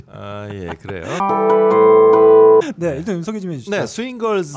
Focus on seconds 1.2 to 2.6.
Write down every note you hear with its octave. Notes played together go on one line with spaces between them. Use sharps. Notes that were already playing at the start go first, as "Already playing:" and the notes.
Already playing: G3 G4
E3 A4
B4
A2 C5
A2 B4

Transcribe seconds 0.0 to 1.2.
아, 예, 그래요.